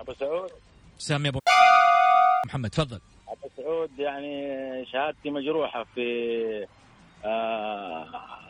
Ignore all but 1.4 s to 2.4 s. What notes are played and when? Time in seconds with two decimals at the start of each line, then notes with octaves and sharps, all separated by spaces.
1.47 F5 F#5 D6 D#6